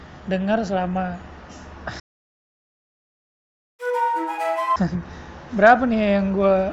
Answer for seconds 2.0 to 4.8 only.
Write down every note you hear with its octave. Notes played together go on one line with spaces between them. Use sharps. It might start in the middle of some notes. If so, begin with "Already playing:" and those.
B4
A#5
E4
G#5
E5
C6